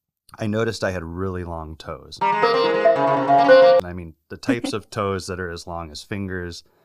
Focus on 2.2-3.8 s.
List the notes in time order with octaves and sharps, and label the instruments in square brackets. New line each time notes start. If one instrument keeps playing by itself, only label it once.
[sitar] G3 [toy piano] A#5
[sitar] G#3
[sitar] A#3 [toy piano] A#4
[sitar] C4
[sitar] G#3 [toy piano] E4
[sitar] G#3
[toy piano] E5
[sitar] C#3
[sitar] C#3 [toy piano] C#6
[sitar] C3
[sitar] C#3 [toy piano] F5
[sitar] A#3
C#4
[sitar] C4 [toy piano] C5
[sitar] A#3